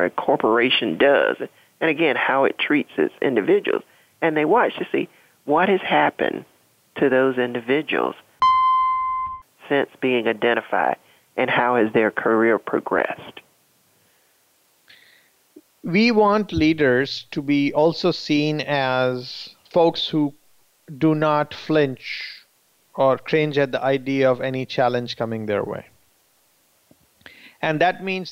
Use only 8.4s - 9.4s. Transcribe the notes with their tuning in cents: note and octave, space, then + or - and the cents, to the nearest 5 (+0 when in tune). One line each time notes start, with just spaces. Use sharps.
C6 -20